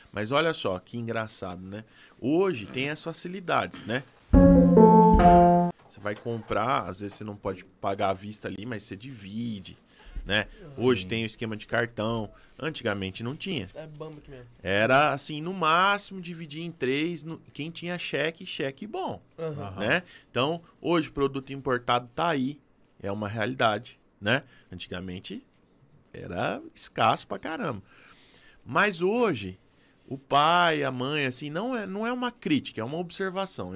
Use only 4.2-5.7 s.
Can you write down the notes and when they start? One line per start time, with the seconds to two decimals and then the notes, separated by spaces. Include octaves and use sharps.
4.33 F3 C#4
4.55 C4
4.77 A3
5.13 E3
5.19 F3